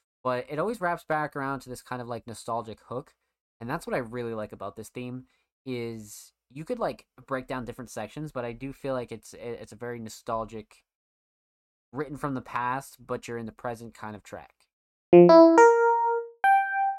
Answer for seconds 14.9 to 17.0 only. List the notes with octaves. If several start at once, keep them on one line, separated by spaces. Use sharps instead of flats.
F3
E4
A#4
G5